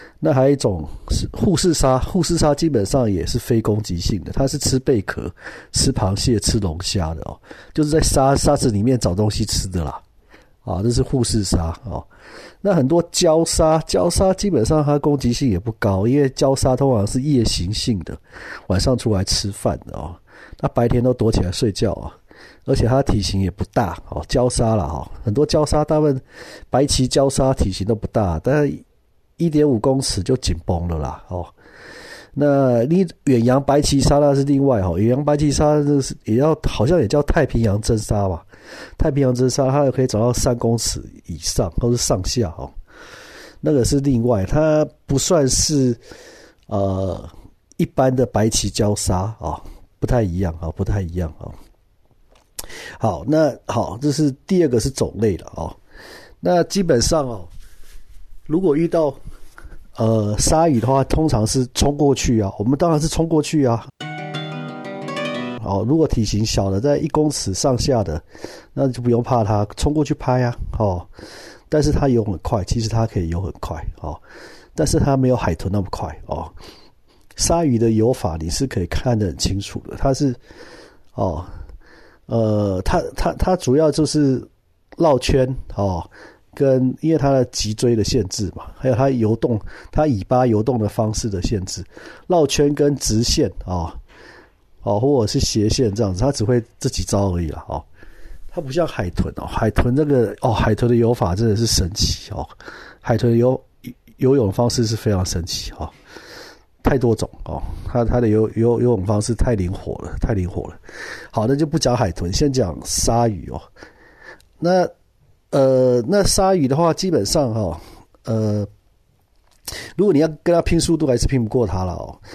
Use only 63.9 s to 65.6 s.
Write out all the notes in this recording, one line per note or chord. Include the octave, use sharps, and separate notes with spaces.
D#3 F#5
G3
D#3 F5
B3
D#3
G3
D#3
C#5
B3 D5
D#5
B2 E5